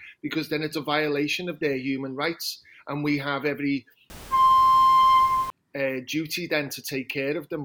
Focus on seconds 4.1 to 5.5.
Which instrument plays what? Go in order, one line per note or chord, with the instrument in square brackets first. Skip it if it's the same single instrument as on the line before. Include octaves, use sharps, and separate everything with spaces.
[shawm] C6